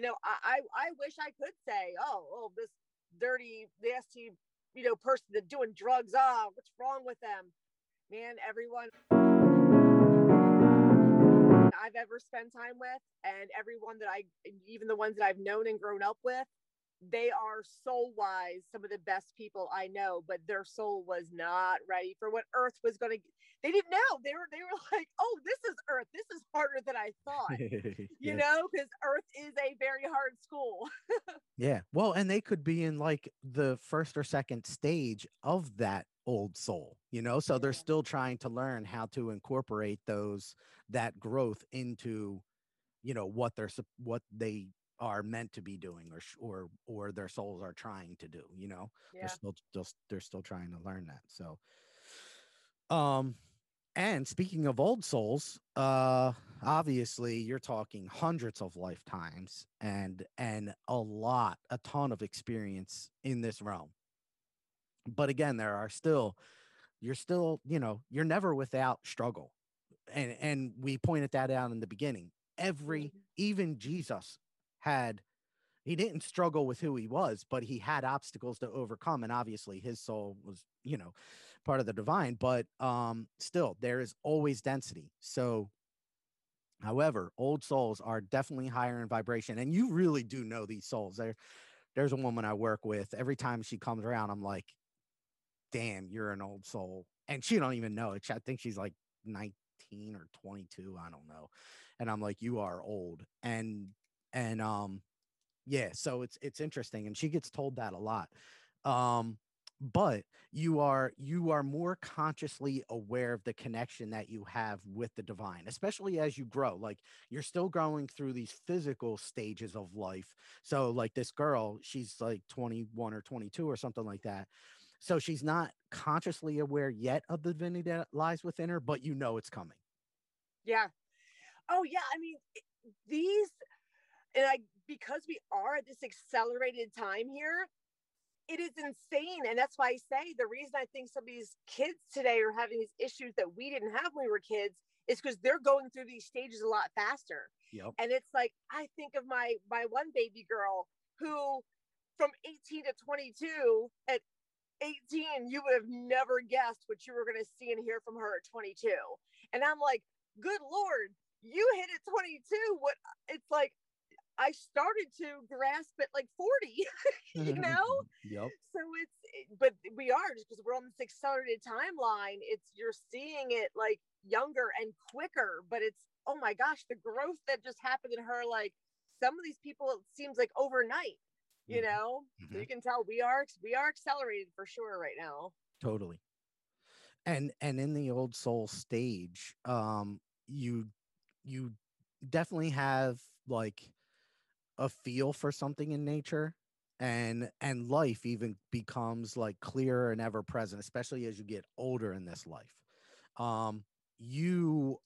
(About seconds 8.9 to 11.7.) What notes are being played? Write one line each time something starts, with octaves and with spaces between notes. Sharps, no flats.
F#3 A#3 C#4 E4
D3 F3 A#3 C#4
B2 G#3 C#4 E4
C#3 E3 G#3
F#3 A#3 D4
B2 F#3 A#3 D4
C3 F3 A3 D4
D3 F3 G#3 B3
A#2 F#3 A3 C#4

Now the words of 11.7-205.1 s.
I've ever spent time with and everyone that I, even the ones that I've known and grown up with, they are soul wise some of the best people I know, but their soul was not ready for what Earth was going to. They didn't know. They were they were like, "Oh, this is Earth. This is harder than I thought." yeah. You know, because Earth is a very hard school. yeah, well, and they could be in like the first or second stage of that old soul you know so they're still trying to learn how to incorporate those that growth into you know what they're what they are meant to be doing or or or their souls are trying to do you know? Yeah. they're still just they're still trying to learn that so. Um and speaking of old souls uh obviously you're talking hundreds of lifetimes and and a lot a ton of experience in this realm. But again there are still you're still you know you're never without struggle. And and we pointed that out in the beginning. Every mm-hmm. even jesus had he didn't struggle with who he was, but he had obstacles to overcome. And obviously his soul was, you know, part of the divine, but um, still there is always density. So, however, old souls are definitely higher in vibration. And you really do know these souls. There, there's a woman I work with. Every time she comes around, I'm like, damn, you're an old soul. And she don't even know it. I think she's like 19 or 22. I don't know. And I'm like, you are old. And, and, um, yeah so it's it's interesting and she gets told that a lot. Um but you are you are more consciously aware of the connection that you have with the divine especially as you grow. Like you're still growing through these physical stages of life. So like this girl she's like 21 or 22 or something like that. So she's not consciously aware yet of the divinity that lies within her but you know it's coming. Yeah. Oh yeah i mean these and I because we are at this accelerated time here, it is insane. And that's why I say the reason I think some of these kids today are having these issues that we didn't have when we were kids is because they're going through these stages a lot faster. Yep. And it's like I think of my my one baby girl who from 18 to 22 at 18 you would have never guessed what you were going to see and hear from her at 22 and i'm like good lord you hit at 22 what it's like I started to grasp at like 40, you know? yep. So it's, but we are just because we're on this accelerated timeline. It's, you're seeing it like younger and quicker, but it's, oh my gosh, the growth that just happened in her, like some of these people, it seems like overnight, you mm-hmm. know? Mm-hmm. So you can tell we are, we are accelerated for sure right now. Totally. And, and in the old soul stage, um, you, you definitely have like, a feel for something in nature and and life even becomes like clearer and ever present especially as you get older in this life. Um you